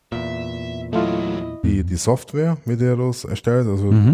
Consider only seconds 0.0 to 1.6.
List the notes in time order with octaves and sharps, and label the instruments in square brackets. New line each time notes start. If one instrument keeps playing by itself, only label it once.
[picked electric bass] E2 A#2 [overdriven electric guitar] E5
[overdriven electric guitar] E3 F#3 [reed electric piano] A3 F4 [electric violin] E4 D#5